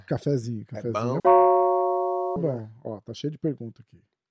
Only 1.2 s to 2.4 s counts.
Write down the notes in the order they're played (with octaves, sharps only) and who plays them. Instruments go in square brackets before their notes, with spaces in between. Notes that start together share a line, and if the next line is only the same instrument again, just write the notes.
[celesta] F#4 C#5 F5 A#5 C#6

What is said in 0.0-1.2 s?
Cafezinho, cafezinho é bom.